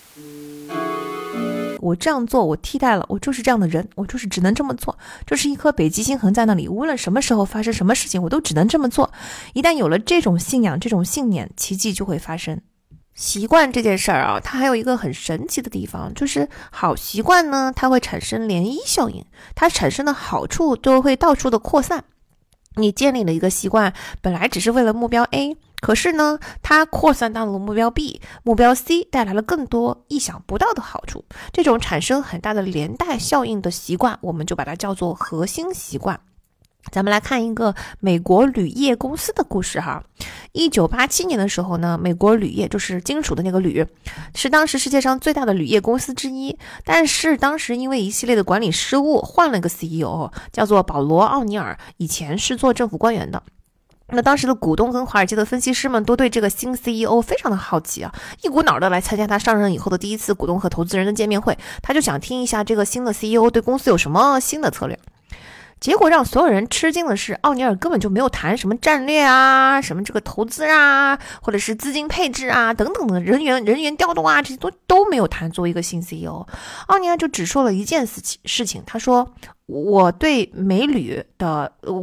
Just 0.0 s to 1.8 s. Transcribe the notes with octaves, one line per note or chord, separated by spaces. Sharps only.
D3
F3 E4 F#4 G#4 A4 B4 C#6
A#1 D5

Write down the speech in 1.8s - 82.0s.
我这样做，我替代了，我就是这样的人，我就是只能这么做。就是一颗北极星横在那里，无论什么时候发生什么事情，我都只能这么做。一旦有了这种信仰、这种信念，奇迹就会发生。习惯这件事儿啊，它还有一个很神奇的地方，就是好习惯呢，它会产生涟漪效应，它产生的好处就会到处的扩散。你建立了一个习惯，本来只是为了目标 A，可是呢，它扩散到了目标 B、目标 C，带来了更多意想不到的好处。这种产生很大的连带效应的习惯，我们就把它叫做核心习惯。咱们来看一个美国铝业公司的故事哈。一九八七年的时候呢，美国铝业就是金属的那个铝，是当时世界上最大的铝业公司之一。但是当时因为一系列的管理失误，换了个 CEO，叫做保罗·奥尼尔，以前是做政府官员的。那当时的股东跟华尔街的分析师们都对这个新 CEO 非常的好奇啊，一股脑的来参加他上任以后的第一次股东和投资人的见面会，他就想听一下这个新的 CEO 对公司有什么新的策略。结果让所有人吃惊的是，奥尼尔根本就没有谈什么战略啊，什么这个投资啊，或者是资金配置啊等等的人员人员调动啊，这些都都没有谈。作为一个新 CEO，奥尼尔就只说了一件事情，事情他说：“我对美铝的